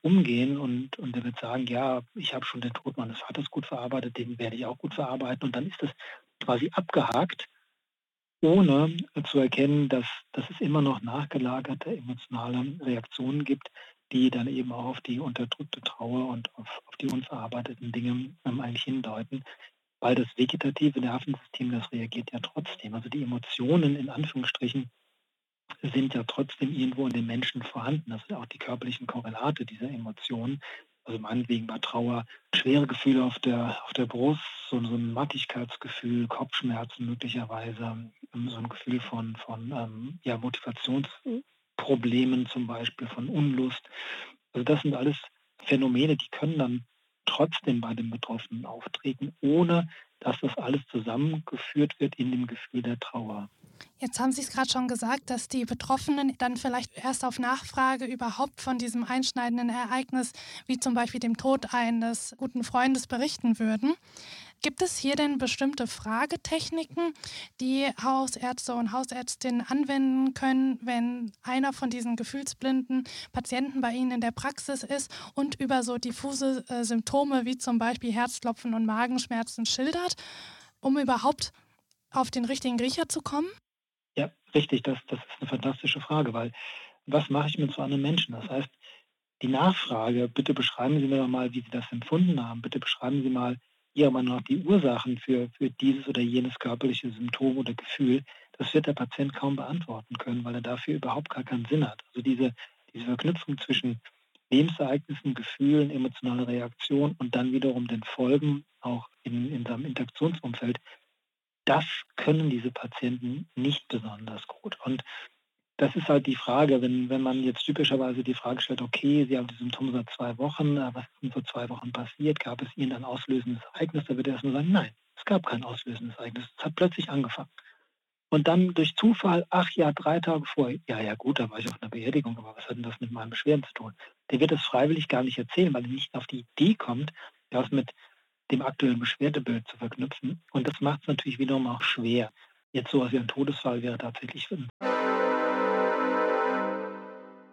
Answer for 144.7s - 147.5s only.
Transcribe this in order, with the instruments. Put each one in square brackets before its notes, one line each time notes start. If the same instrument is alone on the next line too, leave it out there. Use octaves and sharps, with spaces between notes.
[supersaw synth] G3 C4 D#4 A4 B4